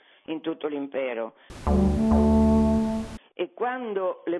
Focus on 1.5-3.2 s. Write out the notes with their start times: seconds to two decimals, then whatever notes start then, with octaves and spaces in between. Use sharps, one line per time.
1.67 D2 G3
1.95 A3
2.11 D2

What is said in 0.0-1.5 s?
in tutto l'impero